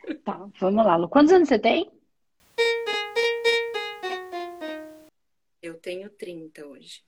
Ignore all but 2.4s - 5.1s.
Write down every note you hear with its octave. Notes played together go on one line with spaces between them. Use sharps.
A#4
G#4
A#4
A#4
G#4
F#4
F4
D#4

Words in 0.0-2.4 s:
Tá, vamos lá, Lu. Quantos anos você tem?